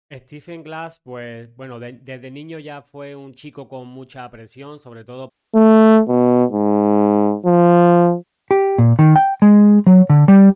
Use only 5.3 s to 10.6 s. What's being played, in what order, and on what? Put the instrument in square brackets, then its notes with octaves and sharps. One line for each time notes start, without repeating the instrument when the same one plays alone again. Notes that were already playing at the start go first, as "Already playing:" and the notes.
[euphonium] A3
B2
G#2
F3
[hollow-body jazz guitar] G4
A#2
D#3
G5
G#3
F#3
D3
G3